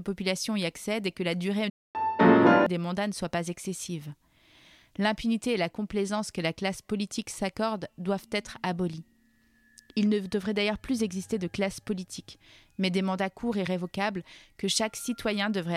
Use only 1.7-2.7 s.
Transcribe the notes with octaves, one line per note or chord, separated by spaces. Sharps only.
A5
A#2 C#3 F3 F#3 G#3 A3
E3 F3 G3 B3 D4 F4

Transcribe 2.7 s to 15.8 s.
des mandats ne soit pas excessive. L'impunité et la complaisance que la classe politique s'accorde doivent être abolies. Il ne devrait d'ailleurs plus exister de classe politique, mais des mandats courts et révocables que chaque citoyen devrait